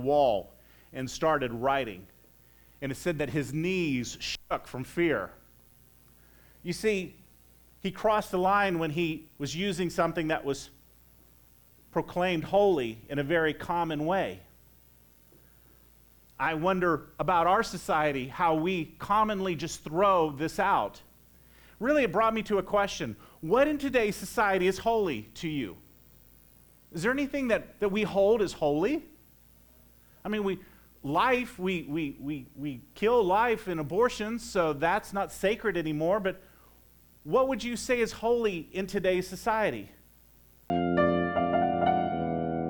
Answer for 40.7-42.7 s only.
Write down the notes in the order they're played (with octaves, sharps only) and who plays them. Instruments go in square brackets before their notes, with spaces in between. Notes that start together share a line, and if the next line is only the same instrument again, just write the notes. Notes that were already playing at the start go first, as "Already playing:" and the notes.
Already playing: [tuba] F2 [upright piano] F5
[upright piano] D5
[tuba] F2 [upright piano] F5
[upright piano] F5
F#5
[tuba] F2
[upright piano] F5
F#5
[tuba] E2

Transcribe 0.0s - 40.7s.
wall and started writing. And it said that his knees shook from fear. You see, he crossed the line when he was using something that was proclaimed holy in a very common way. I wonder about our society, how we commonly just throw this out really it brought me to a question What in today's society is holy to you? Is there anything that, that we hold as holy? I mean, we, life, we, we, we, we kill life in abortions, so that's not sacred anymore, but what would you say is holy in today's society?